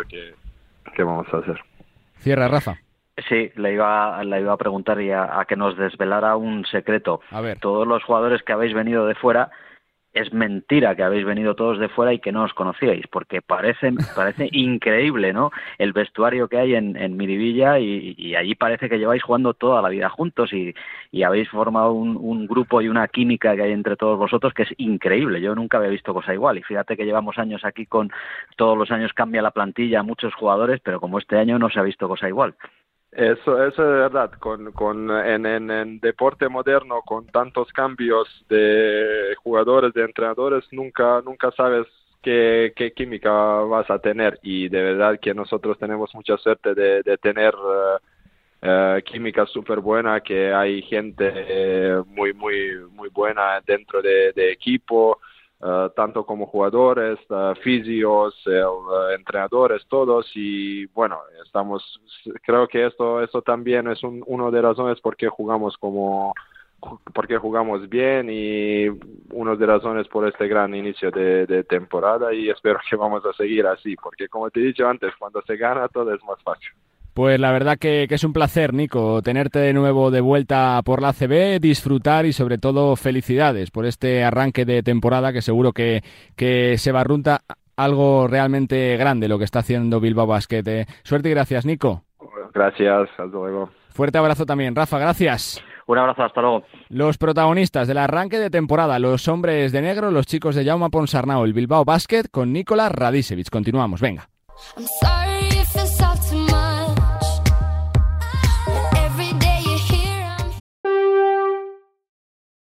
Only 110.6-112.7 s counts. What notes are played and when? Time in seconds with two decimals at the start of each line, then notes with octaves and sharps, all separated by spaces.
110.85 G4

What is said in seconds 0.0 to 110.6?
qué, qué vamos a hacer. Cierra, Rafa. Sí, le iba, le iba a preguntar y a, a que nos desvelara un secreto. A ver. Todos los jugadores que habéis venido de fuera, es mentira que habéis venido todos de fuera y que no os conocíais, porque parece, parece increíble, ¿no? El vestuario que hay en, en Miribilla y, y allí parece que lleváis jugando toda la vida juntos y, y habéis formado un, un grupo y una química que hay entre todos vosotros que es increíble. Yo nunca había visto cosa igual y fíjate que llevamos años aquí con todos los años cambia la plantilla, muchos jugadores, pero como este año no se ha visto cosa igual. Eso, eso es verdad. Con, con, en, en, en deporte moderno, con tantos cambios de jugadores, de entrenadores, nunca, nunca sabes qué, qué química vas a tener. Y de verdad que nosotros tenemos mucha suerte de, de tener eh, eh, química súper buena, que hay gente eh, muy, muy, muy buena dentro de, de equipo. Uh, tanto como jugadores, uh, fisios, el, uh, entrenadores, todos y bueno, estamos, creo que esto, esto también es un, uno de las razones por qué jugamos como, porque jugamos bien y una de las razones por este gran inicio de, de, temporada y espero que vamos a seguir así, porque como te he dicho antes, cuando se gana todo es más fácil. Pues la verdad que, que, es un placer, Nico, tenerte de nuevo de vuelta por la CB, disfrutar y sobre todo felicidades por este arranque de temporada que seguro que, que se barrunta algo realmente grande lo que está haciendo Bilbao Basket. Eh, suerte y gracias, Nico. Gracias, hasta luego. Fuerte abrazo también, Rafa, gracias. Un abrazo, hasta luego. Los protagonistas del arranque de temporada, los hombres de negro, los chicos de Jaume Ponsarnau, el Bilbao Basket con Nicolás Radisevich. Continuamos, venga. I'm sorry